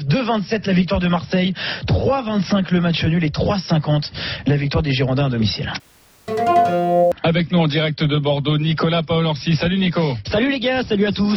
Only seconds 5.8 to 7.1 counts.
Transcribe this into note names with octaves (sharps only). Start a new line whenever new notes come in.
A3
A#3
F4
B3
F3